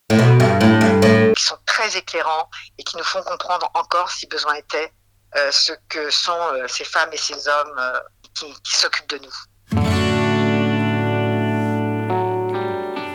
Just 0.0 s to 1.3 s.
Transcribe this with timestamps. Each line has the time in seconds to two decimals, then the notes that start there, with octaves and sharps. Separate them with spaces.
0.10 A2
0.19 B2
0.40 G2
0.61 A2
0.81 G2
1.02 A2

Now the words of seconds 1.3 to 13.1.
qui sont très éclairants et qui nous font comprendre encore, si besoin était, euh, ce que sont ces femmes et ces hommes qui s'occupent de nous.